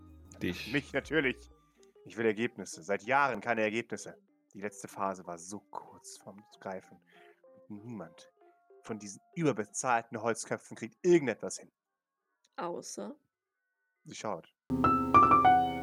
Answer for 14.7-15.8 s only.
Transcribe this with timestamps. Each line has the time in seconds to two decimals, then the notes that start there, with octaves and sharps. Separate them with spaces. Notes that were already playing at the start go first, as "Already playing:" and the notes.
Already playing: E2 C3
14.84 E6
15.14 D6
15.23 E6
15.31 D6
15.45 F#5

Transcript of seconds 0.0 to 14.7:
dich. Mich natürlich. Ich will Ergebnisse. Seit Jahren keine Ergebnisse. Die letzte Phase war so kurz vorm Greifen. Und niemand von diesen überbezahlten Holzköpfen kriegt irgendetwas hin. Außer Sie schaut.